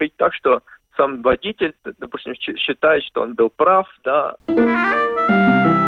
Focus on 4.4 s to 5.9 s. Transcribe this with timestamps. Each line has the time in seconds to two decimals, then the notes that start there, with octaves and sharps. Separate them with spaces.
4.48 E4
4.57 A#3 D4
4.66 E4
4.75 F4
4.84 G4
4.93 D5
5.17 E5
5.29 G3 F5
5.47 C3
5.65 E3 E5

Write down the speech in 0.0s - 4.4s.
быть так, что сам водитель, допустим, считает, что он был прав, да,